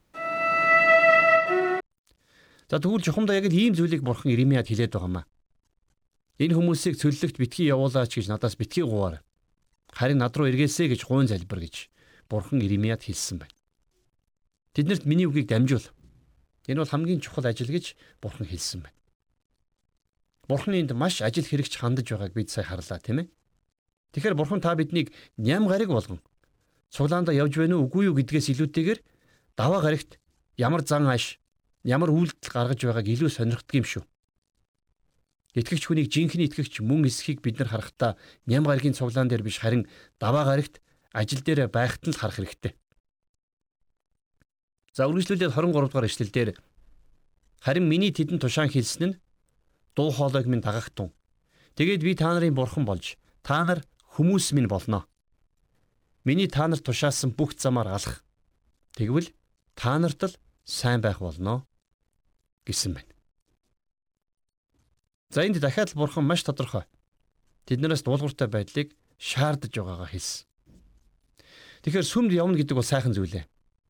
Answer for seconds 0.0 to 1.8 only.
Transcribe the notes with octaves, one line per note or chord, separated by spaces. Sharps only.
E5
F#4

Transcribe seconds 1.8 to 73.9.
За тэгвэл чухамдаа яг л ийм зүйлийг бурхан Иремяд хэлээд байгаамаа. Энэ хүмүүсийг цөллөгт битгий явуулаач гэж надаас битгий гуугаар. Харин над руу эргээсэй гэж гуйн залбир гэж бурхан Иремяд хэлсэн байна. Тэднэрт миний үгийг дамжуул. Энэ бол хамгийн чухал ажил гэж бурхан хэлсэн байна. Бурхан энд маш ажил хэрэгч хандаж байгааг бид сая харлаа тийм ээ. Тэгэхээр бурхан та биднийг ням гариг болгон цуглаанда явж байна уу үгүй юу гэдгээс илүүтэйгээр даваа гарагт ямар зан ааш ямар үйлдэл гаргаж байгааг илүү сонирхдаг юм шүү. Итгэгч хүнийг жинхэнэ итгэгч мөн эсхийг бид нар харахтаа ням гарагийн цуглаан дээр биш харин даваа гарагт ажил дээр байхад нь л харах хэрэгтэй. За үргэлжлүүлээд 23 дугаар эшлэл дээр харин миний тэдэн тушаан хэлсэн нь дуу хоолойг минь дагахтун. Тэгээд би та нарын бурхан болж та нар хүмүүс минь болно. Миний та нарт тушаасан бүх замаар алах. Тэгвэл та нарт л сайн байх болно гэсэн байна. За энд дахиад бурхан маш тодорхой. Тэднээс дуулууртай байдлыг шаардж байгаагаа хэлсэн. Тэгэхээр сүмд явна гэдэг бол сайхан зүйл ээ.